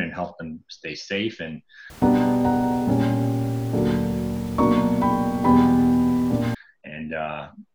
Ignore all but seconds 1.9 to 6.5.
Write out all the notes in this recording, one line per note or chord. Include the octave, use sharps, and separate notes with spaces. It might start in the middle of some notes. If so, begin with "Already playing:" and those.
B2 G3 B3 D4 F#5 A#5
F#5 A#5
A#2 G3 C#4
D2 D3 F#3 A#3 D4
B2 F#3 A#3 D4 A#5 C#6
G5 B5
E2 B2 G3 B3 G5 B5
A#2 A#3 D4